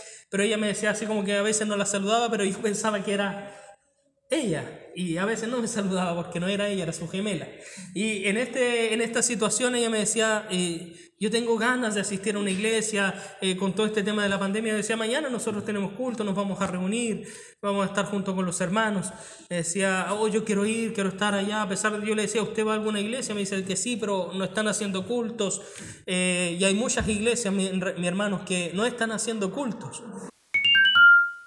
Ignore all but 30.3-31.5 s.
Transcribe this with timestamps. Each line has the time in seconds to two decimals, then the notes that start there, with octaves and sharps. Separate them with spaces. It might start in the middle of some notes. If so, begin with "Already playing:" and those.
30.54 C#7
30.65 F7
30.75 G6
30.85 F#7
30.95 F6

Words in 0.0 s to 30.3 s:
pero ella me decía así como que a veces no la saludaba, pero yo pensaba que era ella y a veces no me saludaba porque no era ella, era su gemela. Y en, este, en esta situación ella me decía, eh, yo tengo ganas de asistir a una iglesia eh, con todo este tema de la pandemia. Decía, mañana nosotros tenemos culto, nos vamos a reunir, vamos a estar junto con los hermanos. decía, oh, yo quiero ir, quiero estar allá. A pesar de yo le decía, ¿usted va a alguna iglesia? Me dice que sí, pero no están haciendo cultos. Eh, y hay muchas iglesias, mi, mi hermanos, que no están haciendo cultos